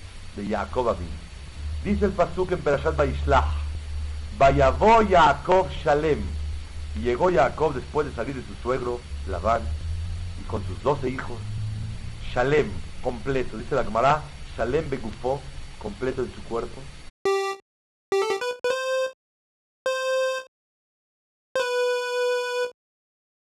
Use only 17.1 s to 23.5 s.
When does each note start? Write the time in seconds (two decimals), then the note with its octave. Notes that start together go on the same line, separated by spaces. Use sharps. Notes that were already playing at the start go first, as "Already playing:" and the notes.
17.25 G4
18.12 G4
18.22 A4
18.31 G4
18.41 B4
18.64 B4
18.70 C5
19.86 C5
21.55 C5
21.60 B4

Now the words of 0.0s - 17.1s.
De Jacob Abin. Dice el pasuk en Perashat Baishlach, Vayavó Jacob Shalem. Y llegó Jacob después de salir de su suegro, Labán, y con sus doce hijos, Shalem, completo. Dice la Gemara, Shalem Begufó, completo en su cuerpo.